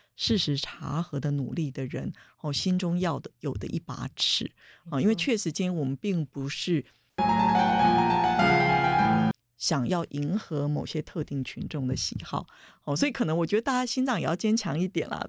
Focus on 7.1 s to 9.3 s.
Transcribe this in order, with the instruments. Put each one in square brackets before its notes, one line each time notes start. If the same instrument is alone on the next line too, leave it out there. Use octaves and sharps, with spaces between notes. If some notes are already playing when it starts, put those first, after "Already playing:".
[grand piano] A2 F#3 G#5
A#5
A5
G#5
F#5
G5
F#5
A#2 F3 G#5
A#5
A5
F#5
C#3 F3 F5
F#5
G5
G#5
G5
G#5
A2 E3 G5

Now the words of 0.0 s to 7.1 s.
事实查核的努力的人，哦，心中要的有的一把尺啊，因为确实今天我们并不是